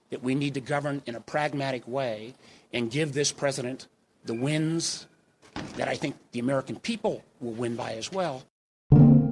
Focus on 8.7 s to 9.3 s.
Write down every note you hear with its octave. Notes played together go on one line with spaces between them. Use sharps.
D3 A#3 C4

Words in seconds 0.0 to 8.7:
that we need to govern in a pragmatic way and give this president the wins that I think the American people will win by as well.